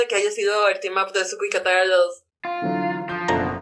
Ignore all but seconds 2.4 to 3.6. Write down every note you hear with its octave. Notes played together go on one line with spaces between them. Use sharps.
F4
D3 E3 F#3
F3 G6
F#1 B2 D3 F3 E5 A#5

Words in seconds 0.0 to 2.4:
de que haya sido el team up de Zuko y Katara los,